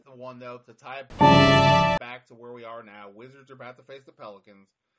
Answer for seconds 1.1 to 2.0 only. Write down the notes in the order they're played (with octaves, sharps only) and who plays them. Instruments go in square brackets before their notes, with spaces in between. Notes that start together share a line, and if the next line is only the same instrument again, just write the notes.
[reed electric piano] G2 C#3 F3 [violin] D5 E5 [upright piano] A5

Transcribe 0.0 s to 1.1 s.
one though to tie it